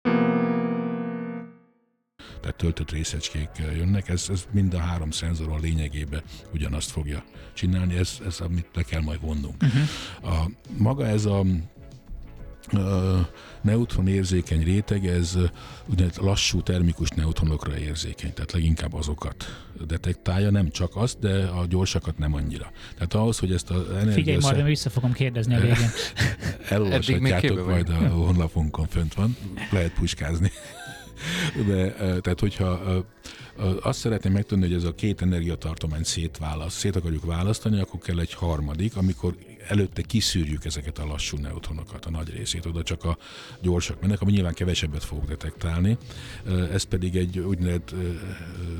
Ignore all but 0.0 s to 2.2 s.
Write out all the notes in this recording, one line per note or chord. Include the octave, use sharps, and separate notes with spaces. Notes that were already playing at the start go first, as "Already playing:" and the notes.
C3 F3 A#3 B3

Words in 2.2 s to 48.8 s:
tehát töltött részecskék jönnek, ez, ez mind a három szenzoron lényegében ugyanazt fogja csinálni, ez, ez amit le kell majd vonnunk. Uh-huh. A, maga ez a neutron érzékeny réteg, ez úgynevezett lassú termikus neutronokra érzékeny, tehát leginkább azokat detektálja, nem csak azt, de a gyorsakat nem annyira. Tehát ahhoz, hogy ezt az energiát... Figyelj, majd vissza fogom kérdezni a végén. Elolvashatjátok majd a honlapunkon fönt van, lehet puskázni. De, tehát, hogyha azt szeretném megtudni, hogy ez a két energiatartomány szétválaszt, szét akarjuk választani, akkor kell egy harmadik, amikor előtte kiszűrjük ezeket a lassú neutronokat, a nagy részét, oda csak a gyorsak mennek, ami nyilván kevesebbet fogok detektálni. Ez pedig egy úgynevezett,